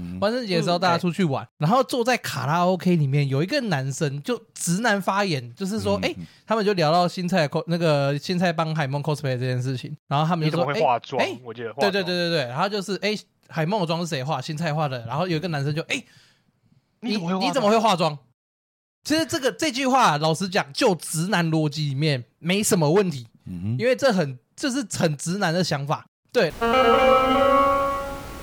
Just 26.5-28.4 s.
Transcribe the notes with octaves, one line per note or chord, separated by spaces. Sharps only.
A#3
C4
A#3
C#4
C4
C4
C#4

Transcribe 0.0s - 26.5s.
万圣节的时候大家出去玩，然后坐在卡拉 OK 里面有一个男生就直男发言，就是说，哎，他们就聊到新菜那个新菜帮海梦 cosplay 这件事情，然后他们就说，化妆，哎，我觉得，对对对对对，然后就是，哎，海梦的妆是谁画？新菜画的，然后有一个男生就，哎，你你怎么会化妆？其实这个这句话，老实讲，就直男逻辑里面没什么问题，嗯，因为这很这是很直男的想法，对。